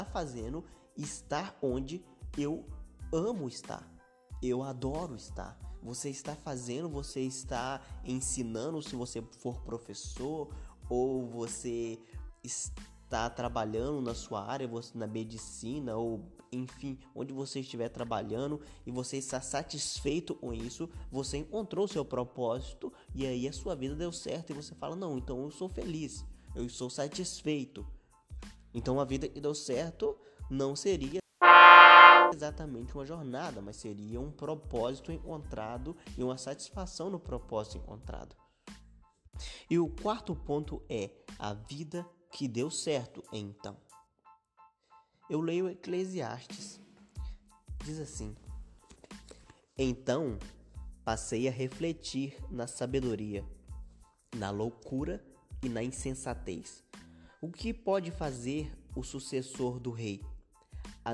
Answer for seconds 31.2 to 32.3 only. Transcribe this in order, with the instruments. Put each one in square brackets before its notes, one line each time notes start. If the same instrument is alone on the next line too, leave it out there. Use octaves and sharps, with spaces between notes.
[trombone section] B2 F3 D4 F4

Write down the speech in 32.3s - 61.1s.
exatamente uma jornada, mas seria um propósito encontrado e uma satisfação no propósito encontrado. E o quarto ponto é a vida que deu certo, então eu leio Eclesiastes. Diz assim: Então passei a refletir na sabedoria, na loucura e na insensatez. O que pode fazer o sucessor do rei, a